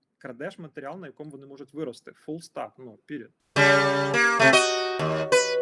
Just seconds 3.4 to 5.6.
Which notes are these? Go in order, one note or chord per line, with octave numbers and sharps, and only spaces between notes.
C#3 G3
A#3
C3 A3
F#4 D#5
D#2
B4